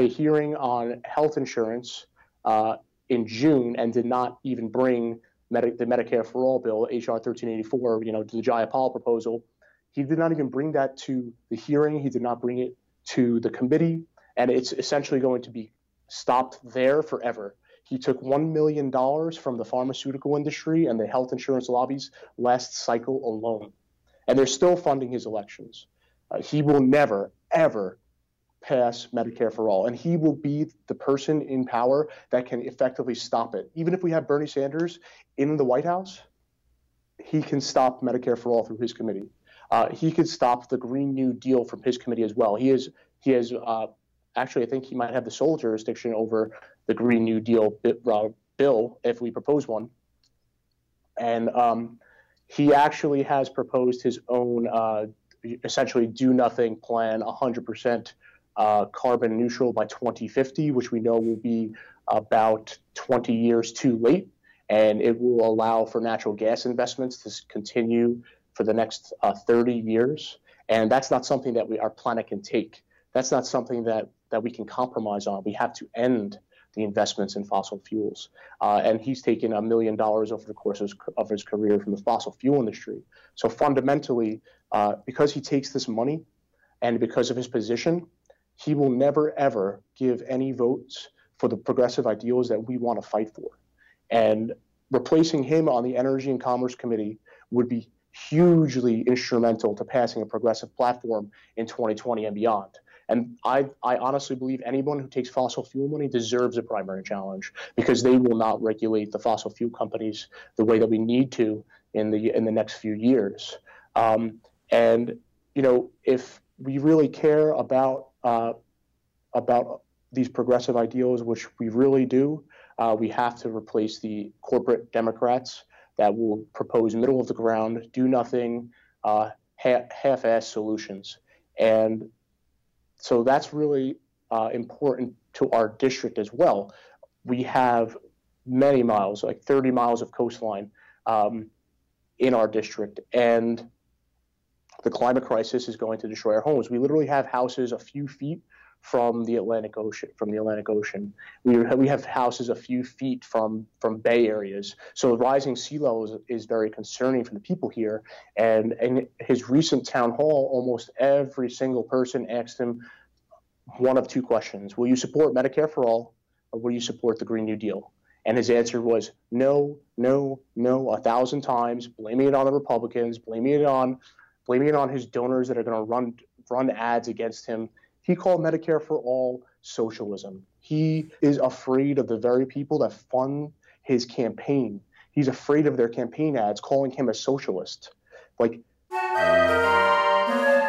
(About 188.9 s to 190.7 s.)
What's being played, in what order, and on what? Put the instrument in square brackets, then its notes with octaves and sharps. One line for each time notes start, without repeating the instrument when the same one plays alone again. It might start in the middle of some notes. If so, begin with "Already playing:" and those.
[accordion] F#4 [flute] A5
[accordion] F2 D#5 G6 [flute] E5
[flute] A#4
[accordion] G3 A#5 C6
[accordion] A#3 B3 [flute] C#5
[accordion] A5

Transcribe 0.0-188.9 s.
a hearing on health insurance uh, in June and did not even bring Medi- the Medicare for All bill, HR 1384, you know, the Jayapal proposal. He did not even bring that to the hearing. He did not bring it to the committee. And it's essentially going to be stopped there forever. He took $1 million from the pharmaceutical industry and the health insurance lobbies last cycle alone. And they're still funding his elections. Uh, he will never, ever pass Medicare for all. And he will be the person in power that can effectively stop it. Even if we have Bernie Sanders in the White House, he can stop Medicare for all through his committee. Uh, he could stop the Green New Deal from his committee as well. He is he has uh, actually I think he might have the sole jurisdiction over the Green New Deal uh, bill if we propose one. And um, he actually has proposed his own uh, essentially do nothing plan 100% uh, carbon neutral by 2050, which we know will be about 20 years too late. And it will allow for natural gas investments to continue for the next uh, 30 years. And that's not something that we, our planet can take. That's not something that, that we can compromise on. We have to end the investments in fossil fuels. Uh, and he's taken a million dollars over the course of his, of his, career from the fossil fuel industry. So fundamentally, uh, because he takes this money and because of his position, he will never ever give any votes for the progressive ideals that we want to fight for. And replacing him on the Energy and Commerce Committee would be hugely instrumental to passing a progressive platform in 2020 and beyond. And I, I honestly believe anyone who takes fossil fuel money deserves a primary challenge because they will not regulate the fossil fuel companies the way that we need to in the in the next few years. Um, and you know, if we really care about uh, about these progressive ideals, which we really do, uh, we have to replace the corporate Democrats that will propose middle of the ground, do nothing, uh, ha- half-ass solutions. And so that's really uh, important to our district as well. We have many miles, like 30 miles of coastline um, in our district, and the climate crisis is going to destroy our homes. We literally have houses a few feet from the Atlantic Ocean. From the Atlantic Ocean, we we have houses a few feet from from bay areas. So rising sea levels is very concerning for the people here. And in his recent town hall, almost every single person asked him one of two questions: Will you support Medicare for all, or will you support the Green New Deal? And his answer was no, no, no, a thousand times, blaming it on the Republicans, blaming it on blaming it on his donors that are going to run run ads against him he called Medicare for All socialism. He is afraid of the very people that fund his campaign. He's afraid of their campaign ads calling him a socialist. Like,